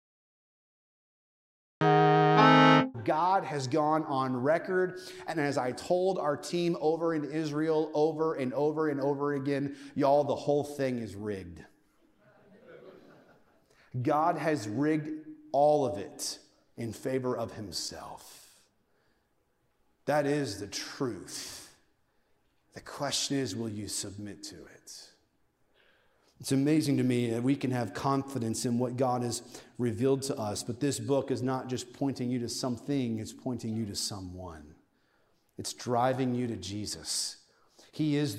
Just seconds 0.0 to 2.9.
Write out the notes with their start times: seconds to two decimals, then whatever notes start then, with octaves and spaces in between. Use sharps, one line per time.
1.81 D#3 G#4 F#5
2.37 A3 C4 G#5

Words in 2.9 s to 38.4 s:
God has gone on record. And as I told our team over in Israel over and over and over again, y'all, the whole thing is rigged. God has rigged all of it in favor of himself. That is the truth. The question is, will you submit to it? It's amazing to me that we can have confidence in what God has revealed to us, but this book is not just pointing you to something, it's pointing you to someone. It's driving you to Jesus. He is